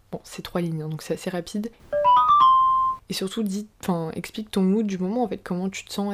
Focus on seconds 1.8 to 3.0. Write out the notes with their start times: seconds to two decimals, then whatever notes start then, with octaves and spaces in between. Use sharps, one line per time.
1.93 D5
2.05 B5
2.16 D#6
2.28 D6
2.40 C6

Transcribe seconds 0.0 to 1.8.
Bon, c'est trois lignes, hein, donc c'est assez rapide.